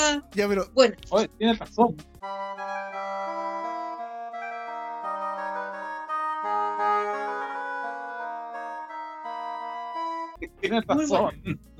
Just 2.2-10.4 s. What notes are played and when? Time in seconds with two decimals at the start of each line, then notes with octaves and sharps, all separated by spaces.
2.22 G3 B5
2.39 B5
2.57 G3 G#5
2.67 G#5
2.75 G5
2.92 G3 E5
3.27 E4
3.63 A#3
3.98 A#3
4.32 A#3 E5
4.41 G5
4.51 E5
4.67 D#4
5.03 G3 D#5
5.21 D#5
5.37 D#4 C#5
5.55 B4
5.73 D#4 C#5
6.08 D#4 D#5
6.43 G#3 G#4
6.78 G#3 G#4
7.13 C#4 C#5
7.27 B4
7.40 A#4
7.48 C#4
7.54 B4
7.83 A#3
8.19 D#4
8.54 D#4 C#5
8.89 D#4 E5
9.24 A#3 B5
9.59 A#3
9.95 E4